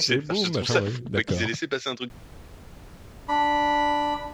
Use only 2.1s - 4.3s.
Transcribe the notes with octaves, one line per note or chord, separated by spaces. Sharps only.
D4 B5